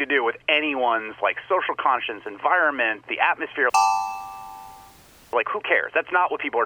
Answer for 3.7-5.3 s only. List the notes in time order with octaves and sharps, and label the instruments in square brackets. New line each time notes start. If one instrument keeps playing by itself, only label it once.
[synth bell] G5 A5 B5 D6 E7